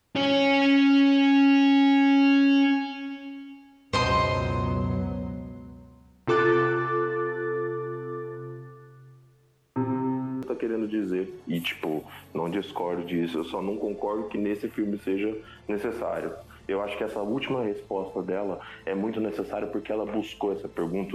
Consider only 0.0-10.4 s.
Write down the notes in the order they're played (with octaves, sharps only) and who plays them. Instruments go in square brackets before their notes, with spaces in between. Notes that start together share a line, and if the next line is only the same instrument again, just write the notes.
[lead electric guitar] C#4 C#5
[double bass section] C#2 F#3 B3 [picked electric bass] F#2 B2 [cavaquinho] C5 D#5 C6
[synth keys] C3 F4 A4 D6 F#6 A6
[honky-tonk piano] C3